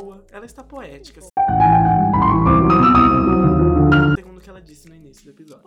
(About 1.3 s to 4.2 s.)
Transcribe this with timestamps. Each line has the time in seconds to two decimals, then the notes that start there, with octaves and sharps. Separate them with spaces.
1.37 G5
1.48 A1 F#5
1.60 E3 G#5
1.72 G5
1.81 G#2 F#5
1.97 G3
2.13 A1 B5
2.22 C6
2.29 E3 C#6
2.46 C2 D6
2.62 F#3
2.70 D#6
2.79 B2 E6
2.94 C2 D#6
3.11 C2
3.27 F#3
3.43 D#2
3.59 F3
3.76 D3
3.92 F6